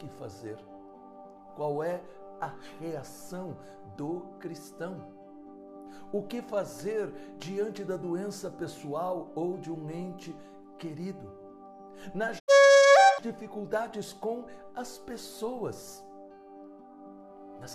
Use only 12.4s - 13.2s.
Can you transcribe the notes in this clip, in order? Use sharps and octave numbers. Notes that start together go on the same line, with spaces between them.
C#5
G5